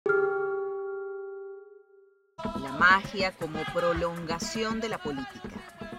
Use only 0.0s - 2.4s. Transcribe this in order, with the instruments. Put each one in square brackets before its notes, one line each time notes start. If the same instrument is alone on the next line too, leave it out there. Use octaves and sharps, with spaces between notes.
[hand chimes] G4 [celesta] G#4 F6